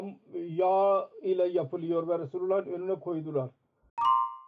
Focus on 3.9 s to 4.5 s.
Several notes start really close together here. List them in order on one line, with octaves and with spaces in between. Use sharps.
A#5 D6 C6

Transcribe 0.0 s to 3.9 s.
yağ ile yapılıyor ve Resulullah'ın önüne koydular.